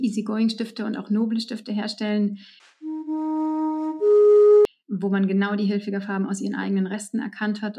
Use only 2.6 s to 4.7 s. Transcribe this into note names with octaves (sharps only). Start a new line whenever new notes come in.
D#4
D#4
G#4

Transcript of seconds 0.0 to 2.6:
Easygoing Stifte und auch Noble Stifte herstellen,